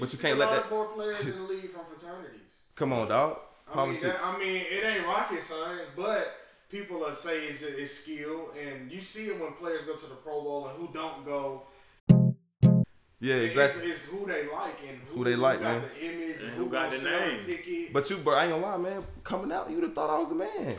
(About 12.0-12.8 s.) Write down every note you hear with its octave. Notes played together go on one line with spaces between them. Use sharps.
C3 F3 G#3
C3 F3 G#3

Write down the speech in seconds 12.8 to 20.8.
Yeah, exactly. It's, who they like and who they like, got man. The image and, And who, who got gonna the sell name. ticket. But you, bro, I ain't gonna lie, man. Coming out, you would have thought I was the man.